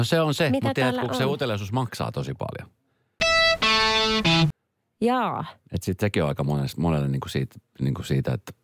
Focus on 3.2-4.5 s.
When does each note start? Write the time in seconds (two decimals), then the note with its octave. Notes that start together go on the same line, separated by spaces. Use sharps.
3.22 E5
3.63 A3
4.26 E3